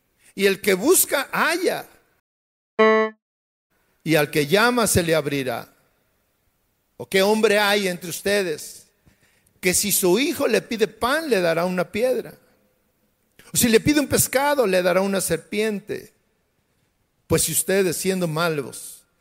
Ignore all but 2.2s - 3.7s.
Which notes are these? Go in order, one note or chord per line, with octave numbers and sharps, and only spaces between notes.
A3